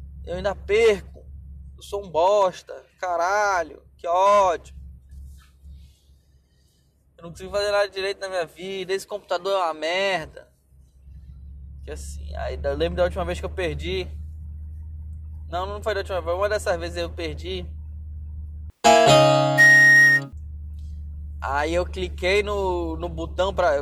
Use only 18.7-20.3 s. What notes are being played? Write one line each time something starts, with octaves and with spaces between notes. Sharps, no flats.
A#3 E4 G#5
C#3 D#4 D#5
A#6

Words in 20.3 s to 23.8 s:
Aí eu cliquei no, no botão pra.